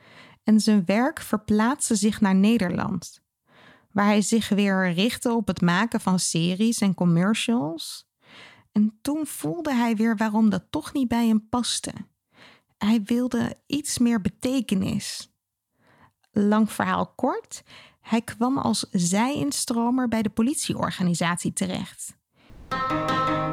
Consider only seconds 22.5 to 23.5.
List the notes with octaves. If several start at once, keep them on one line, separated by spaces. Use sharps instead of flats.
C4
D#3
C4
D#3